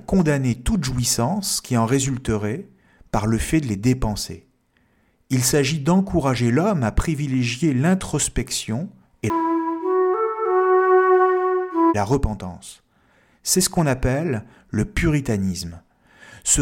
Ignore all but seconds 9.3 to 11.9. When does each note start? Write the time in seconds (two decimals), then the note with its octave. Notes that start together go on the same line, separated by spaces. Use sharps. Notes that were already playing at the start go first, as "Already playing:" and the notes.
Already playing: E4
9.82 F#4
10.14 A4
10.46 F#4
11.72 E4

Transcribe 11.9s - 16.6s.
la repentance. C'est ce qu'on appelle le puritanisme. Ce